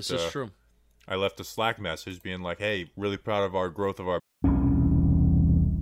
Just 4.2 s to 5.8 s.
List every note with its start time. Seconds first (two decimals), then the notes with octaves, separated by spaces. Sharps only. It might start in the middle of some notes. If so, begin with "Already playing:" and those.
4.44 E1 C2 E3 C#4